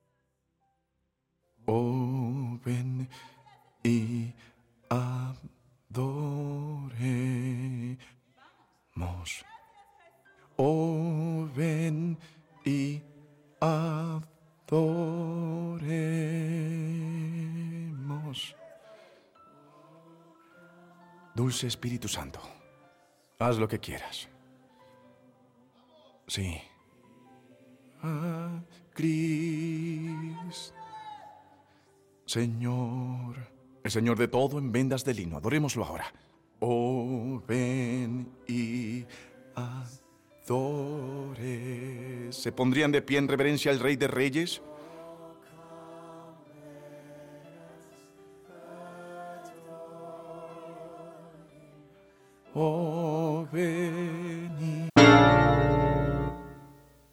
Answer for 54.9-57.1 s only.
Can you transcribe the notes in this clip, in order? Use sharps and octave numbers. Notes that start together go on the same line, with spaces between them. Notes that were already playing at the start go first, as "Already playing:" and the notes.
A#1 C#3 D4 A4 F5 A#6